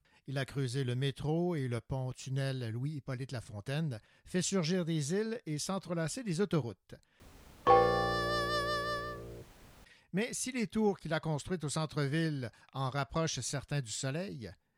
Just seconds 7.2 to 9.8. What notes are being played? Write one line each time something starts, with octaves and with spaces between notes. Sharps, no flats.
A#1 F4 B4 D5 G5 C#6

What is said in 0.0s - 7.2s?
Il a creusé le métro et le pont-tunnel Louis-Hippolyte Lafontaine, fait surgir des îles et s'entrelacer des autoroutes.